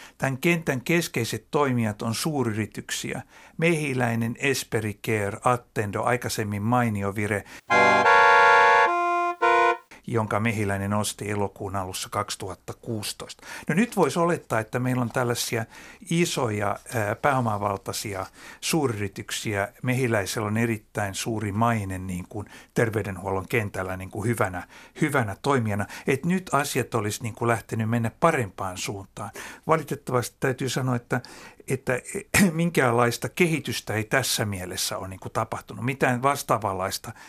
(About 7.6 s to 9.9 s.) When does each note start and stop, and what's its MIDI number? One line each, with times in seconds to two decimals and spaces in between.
7.71 8.01 43
7.71 8.01 47
7.71 8.01 77
7.71 8.01 79
7.71 8.01 80
7.71 8.01 84
8.04 8.85 70
8.04 8.85 71
8.04 8.85 73
8.04 8.85 77
8.04 8.85 79
8.04 8.85 81
8.87 9.30 65
9.42 9.71 65
9.42 9.71 70
9.42 9.71 71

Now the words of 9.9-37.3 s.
jonka Mehiläinen osti elokuun alussa 2016. No nyt voisi olettaa, että meillä on tällaisia isoja pääomavaltaisia suuryrityksiä. Mehiläisellä on erittäin suuri maine niin kuin terveydenhuollon kentällä niin kuin hyvänä, hyvänä toimijana. Että nyt asiat olisi niin kuin lähtenyt mennä parempaan suuntaan. Valitettavasti täytyy sanoa, että, että minkäänlaista kehitystä ei tässä mielessä ole niin kuin tapahtunut. Mitään vastaavanlaista